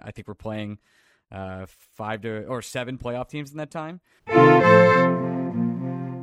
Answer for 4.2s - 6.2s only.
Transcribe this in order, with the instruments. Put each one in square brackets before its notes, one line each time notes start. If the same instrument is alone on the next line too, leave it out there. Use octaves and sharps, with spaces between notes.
[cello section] C3 D#3 F4 A4
A2 F3 A4 C5
C3 F3
C3 F3
A#2 F3
C3 F3